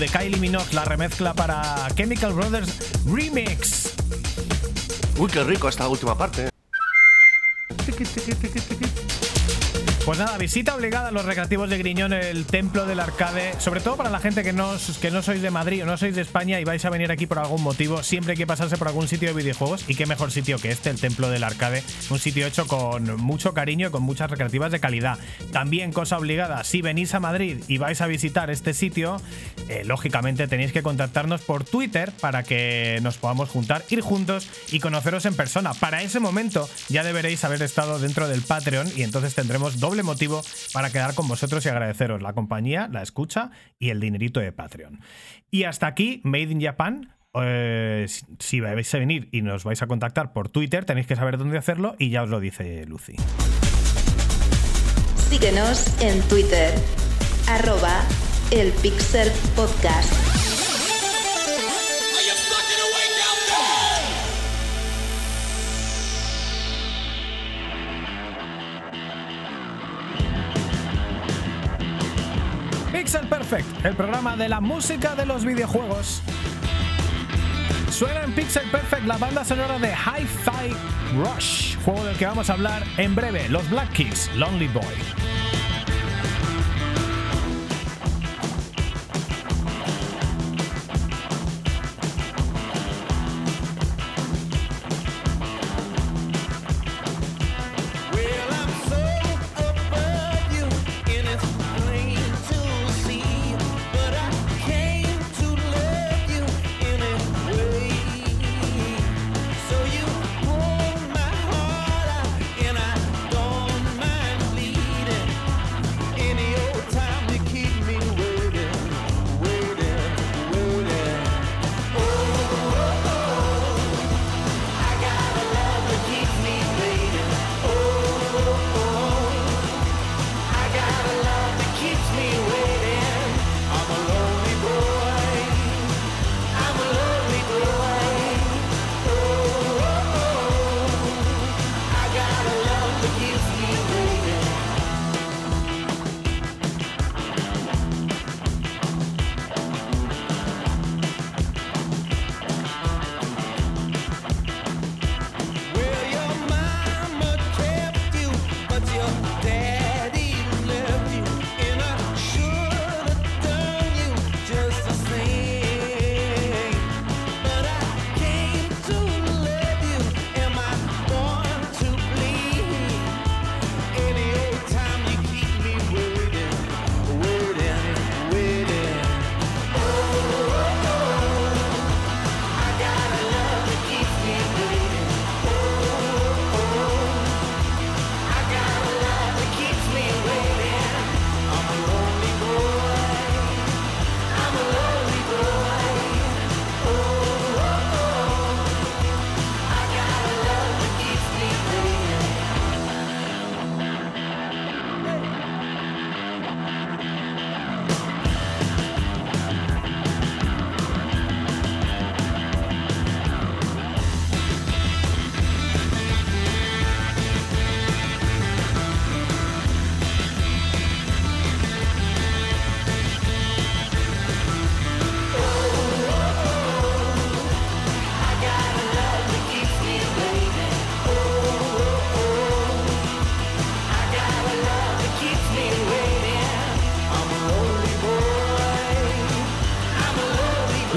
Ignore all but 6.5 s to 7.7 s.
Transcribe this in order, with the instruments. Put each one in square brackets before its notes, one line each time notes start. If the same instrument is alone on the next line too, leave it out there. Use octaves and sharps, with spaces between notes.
[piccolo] G6
E6
F#6
C7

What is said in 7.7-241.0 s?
¿eh? Tiqui, tiqui, tiqui. Pues nada, visita obligada a los recreativos de Griñón, el templo del arcade, sobre todo para la gente que no, que no sois de Madrid o no sois de España y vais a venir aquí por algún motivo, siempre hay que pasarse por algún sitio de videojuegos y qué mejor sitio que este, el templo del arcade, un sitio hecho con mucho cariño y con muchas recreativas de calidad. También cosa obligada, si venís a Madrid y vais a visitar este sitio, eh, lógicamente tenéis que contactarnos por Twitter para que nos podamos juntar, ir juntos y conoceros en persona. Para ese momento ya deberéis haber estado dentro del Patreon y entonces tendremos doble motivo para quedar con vosotros y agradeceros la compañía, la escucha y el dinerito de Patreon. Y hasta aquí, Made in Japan. Eh, si vais a venir y nos vais a contactar por Twitter, tenéis que saber dónde hacerlo y ya os lo dice Lucy. Síguenos en Twitter, arroba el Pixel Podcast. El programa de la música de los videojuegos. Suena en Pixel Perfect la banda sonora de Hi-Fi Rush, juego del que vamos a hablar en breve, los Black Keys, Lonely Boy.